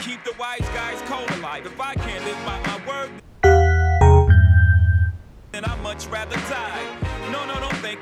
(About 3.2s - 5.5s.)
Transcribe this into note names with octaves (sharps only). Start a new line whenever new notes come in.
E2 G4 F5 F#5 F#6 B6
E2 C3 G#4 G5 A#5
E2 G2 G6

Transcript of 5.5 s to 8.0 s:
then I'd much rather die. No, no, don't thank